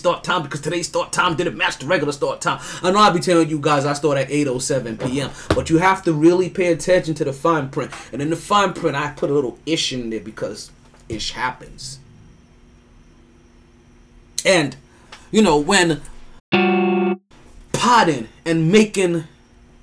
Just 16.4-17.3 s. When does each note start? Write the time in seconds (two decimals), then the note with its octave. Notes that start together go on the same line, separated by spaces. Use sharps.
16.53 G3 F4 F#4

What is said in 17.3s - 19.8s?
potting and making